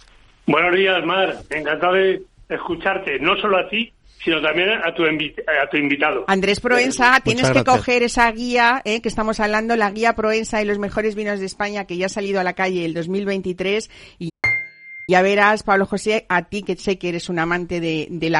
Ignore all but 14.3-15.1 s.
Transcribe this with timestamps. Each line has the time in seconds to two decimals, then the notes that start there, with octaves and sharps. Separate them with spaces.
14.44 C7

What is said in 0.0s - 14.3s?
Buenos días, Mar. Encantado de escucharte, no solo a ti, sino también a tu, a tu invitado. Andrés Proensa, tienes que coger esa guía eh, que estamos hablando, la guía Proensa y los mejores vinos de España que ya ha salido a la calle el 2023 y